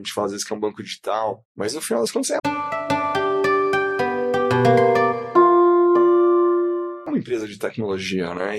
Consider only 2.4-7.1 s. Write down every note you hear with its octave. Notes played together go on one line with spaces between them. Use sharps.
D4
E5
D4
G4
D5
G5
B3
G4
B2
A#3
C6
D5
F4
D5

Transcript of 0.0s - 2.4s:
gente fala às vezes que é um banco digital, mas no final das contas é